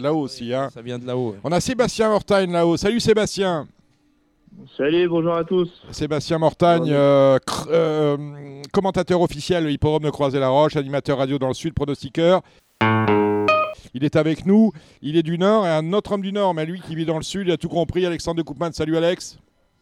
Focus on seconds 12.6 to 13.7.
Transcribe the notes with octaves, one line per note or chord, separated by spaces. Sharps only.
A2
G#2
D#5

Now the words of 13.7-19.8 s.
Il est avec nous. Il est du Nord et un autre homme du Nord, mais lui qui vit dans le Sud, il a tout compris. Alexandre de Coupman. Salut Alex.